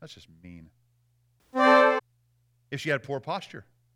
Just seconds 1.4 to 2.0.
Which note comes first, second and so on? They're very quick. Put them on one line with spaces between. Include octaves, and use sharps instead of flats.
C4 D5 C5 A4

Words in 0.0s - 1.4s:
That's just mean.